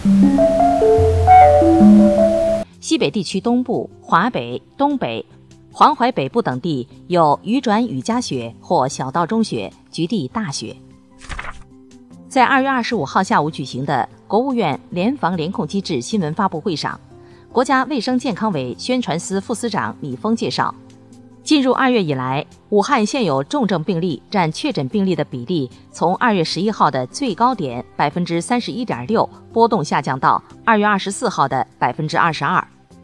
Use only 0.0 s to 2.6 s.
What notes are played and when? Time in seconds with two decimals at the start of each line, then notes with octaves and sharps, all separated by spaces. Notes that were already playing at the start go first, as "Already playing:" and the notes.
0.05 G3
0.23 C#4
0.38 E5
0.60 F5
0.82 A4
0.98 F2
1.27 F#5
1.41 D5
1.62 E4
1.80 G#3
1.99 D5
2.18 E5